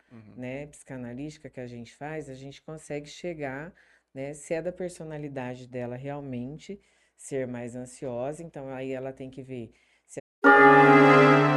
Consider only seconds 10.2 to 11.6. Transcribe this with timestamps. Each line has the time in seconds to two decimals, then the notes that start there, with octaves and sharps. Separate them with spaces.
10.44 D3 C4 C#4 G#4 A#4 D5 E5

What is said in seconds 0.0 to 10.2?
Uhum. né, psicanalítica que a gente faz, a gente consegue chegar, né, se é da personalidade dela realmente ser mais ansiosa, então aí ela tem que ver se